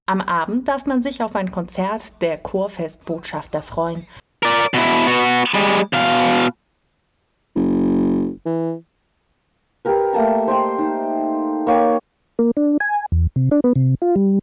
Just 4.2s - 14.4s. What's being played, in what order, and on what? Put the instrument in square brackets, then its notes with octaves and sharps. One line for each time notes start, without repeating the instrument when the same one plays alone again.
[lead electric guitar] A#4 D5
B2 E4
B3 F#4
G3 G#3
B2 F5
[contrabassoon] F#1
E3
[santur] G4 A#4 B4
A3 A#3 A5 A#5
C5 D#5 G5 C6
D#4
A#3 C#5 G5
[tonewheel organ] A#3
D4
G#5
E2
C3
D4
B3
C3
F4
G3